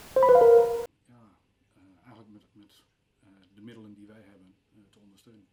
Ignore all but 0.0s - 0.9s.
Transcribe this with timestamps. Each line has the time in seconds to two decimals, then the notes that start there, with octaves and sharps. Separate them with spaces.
0.16 C5
0.23 B5
0.29 B4
0.35 F5
0.41 A#4